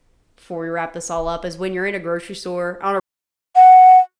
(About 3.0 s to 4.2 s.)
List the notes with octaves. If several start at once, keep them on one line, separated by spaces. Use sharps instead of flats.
F#5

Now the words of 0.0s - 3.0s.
before we wrap this all up, is when you're in a grocery store on a